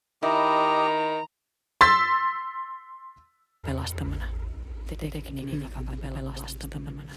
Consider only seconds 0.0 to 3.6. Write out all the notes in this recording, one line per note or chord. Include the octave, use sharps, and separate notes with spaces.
D#3 E4 G4 D#5 A#5
C6 E6 A6 B6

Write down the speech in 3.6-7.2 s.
pelastamana tekniikan pelastamana.